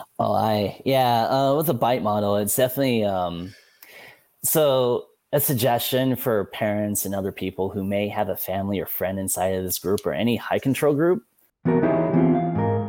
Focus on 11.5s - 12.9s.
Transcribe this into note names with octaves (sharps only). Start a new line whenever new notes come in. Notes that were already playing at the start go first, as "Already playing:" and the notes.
E3 B3 F#4 A#4
E3 D#4 E4 G4 G#4 C#5
E3 B3 C4 F4
F5
G#2 A#4